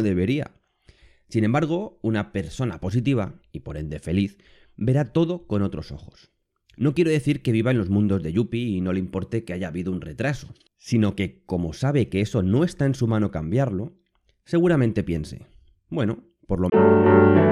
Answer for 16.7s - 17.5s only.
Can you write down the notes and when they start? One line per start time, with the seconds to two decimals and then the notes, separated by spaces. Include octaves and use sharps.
16.72 G2 F#3 A3
17.03 G2 F#3 A3
17.35 E3 A3 E4 A4